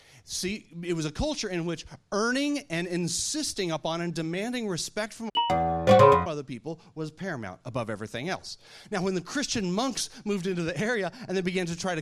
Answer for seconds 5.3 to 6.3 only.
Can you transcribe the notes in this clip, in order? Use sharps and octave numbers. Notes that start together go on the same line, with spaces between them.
A#5 F#7
E2 F#5
G3 F4 F#4 C5
C#3 B5 C6
F2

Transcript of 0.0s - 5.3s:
See, it was a culture in which earning and insisting upon and demanding respect from